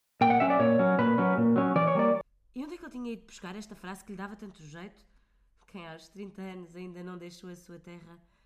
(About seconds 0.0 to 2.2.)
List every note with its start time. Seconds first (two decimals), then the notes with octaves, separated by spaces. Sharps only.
0.21 A#2 G5
0.30 F#5
0.40 F#3 C#4 E5
0.50 D5
0.60 A#2 C#5
0.79 F#3 C#4
0.99 A#2 B4
1.18 F#3 C#4
1.37 A#2
1.56 F#3 C#4
1.76 E3 D5
1.87 C#5
1.95 G3 A#3 D5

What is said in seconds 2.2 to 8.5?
E onde é que ele tinha ido buscar esta frase que lhe dava tanto jeito? Quem aos 30 anos ainda não deixou a sua terra,